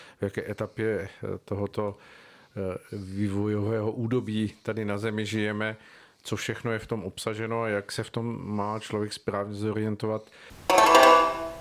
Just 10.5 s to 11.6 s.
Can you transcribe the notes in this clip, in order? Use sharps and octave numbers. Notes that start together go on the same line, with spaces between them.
F#3
A3
E3
C3
E3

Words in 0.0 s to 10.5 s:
v jaké etapě tohoto vývojového údobí tady na Zemi žijeme, co všechno je v tom obsaženo a jak se v tom má člověk správně zorientovat,